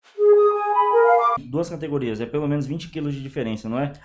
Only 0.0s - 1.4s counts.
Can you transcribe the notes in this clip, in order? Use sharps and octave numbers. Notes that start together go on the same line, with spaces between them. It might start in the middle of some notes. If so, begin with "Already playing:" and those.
G#4
D#6
G#5
B5
A#4
F5
D6